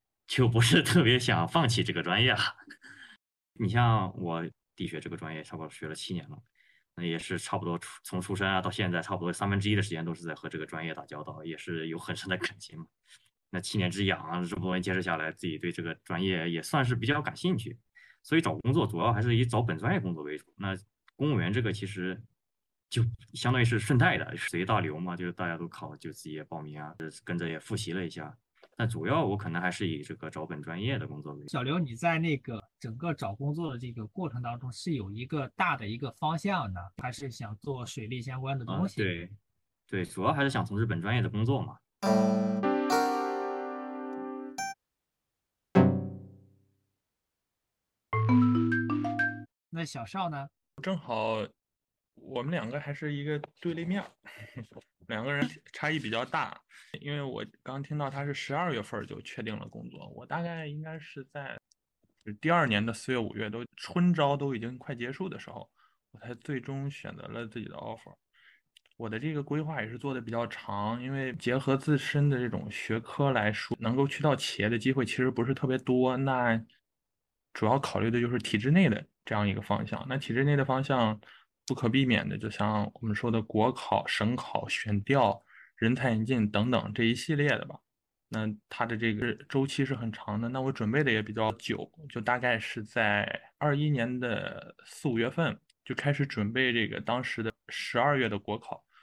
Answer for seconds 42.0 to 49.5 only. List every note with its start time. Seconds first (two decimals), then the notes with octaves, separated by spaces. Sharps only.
42.03 A2 G3
42.63 C4 D4 G4
42.90 F#4 A#4
44.58 G5
45.75 G2 C3 F#3 G3
48.13 A2
48.29 B3
48.42 E6
48.55 E4
48.72 G6
48.90 D4
49.05 F5
49.19 G6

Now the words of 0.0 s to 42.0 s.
就不是特别想放弃这个专业哈。你像我地学这个专业，差不多学了七年了，那也是差不多从出生啊到现在，差不多三分之一的时间都是在和这个专业打交道，也是有很深的感情嘛。那七年之痒啊，这么多年坚持下来，自己对这个专业也算是比较感兴趣，所以找工作主要还是以找本专业工作为主。那公务员这个其实就相当于是顺带的，随大流嘛，就是大家都考，就自己也报名啊，跟着也复习了一下，但主要我可能还是以这个找本专业的工作为主。小刘，你在那个整个找工作的这个过程当中，是有一个大的一个方向的，还是想做水利相关的啊，东西？对，对，主要还是想从事本专业的工作嘛。